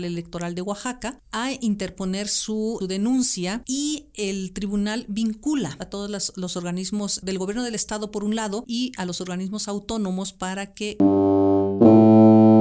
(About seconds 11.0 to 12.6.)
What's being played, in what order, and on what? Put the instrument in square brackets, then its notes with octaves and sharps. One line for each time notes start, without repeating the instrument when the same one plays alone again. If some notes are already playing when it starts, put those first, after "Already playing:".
Already playing: [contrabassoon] G2
A#2
A2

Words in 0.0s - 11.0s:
Electoral de Oaxaca, a interponer su, denuncia y el tribunal vincula a todos los, los organismos del gobierno del Estado por un lado y a los organismos autónomos para que